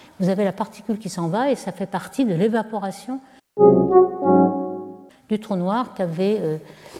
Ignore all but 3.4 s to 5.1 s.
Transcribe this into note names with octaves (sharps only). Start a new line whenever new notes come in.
C#2 C3 F#3 G#4
F#4
G#2 F#3 C#4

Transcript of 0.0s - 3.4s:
vous avez la particule qui s'en va, et ça fait partie de l'évaporation